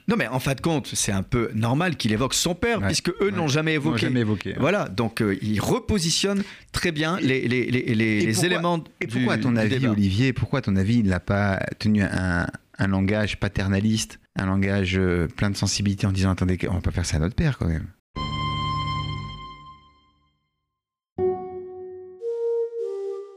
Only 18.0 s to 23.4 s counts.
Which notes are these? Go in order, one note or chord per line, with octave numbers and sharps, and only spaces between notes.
G#1 D2 C6
F#4
A#4
G4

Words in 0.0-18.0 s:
Non, mais en fin de compte, c'est un peu normal qu'il évoque son père, Ouais. puisque eux n'ont jamais évoqué. jamais évoqué. hein. Voilà, donc euh, il repositionne très bien les, les, les, les- Et les pourquoi- éléments Et pourquoi, à ton avis, débat. Olivier, pourquoi, à ton avis, il n'a pas tenu un, un langage paternaliste, un langage euh, plein de sensibilité en disant Attendez, on va pas faire ça à notre père quand même.